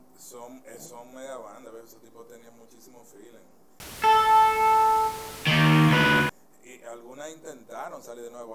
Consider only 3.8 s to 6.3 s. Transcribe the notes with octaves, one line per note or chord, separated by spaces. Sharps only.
A4
D#3 A#3
D2 B4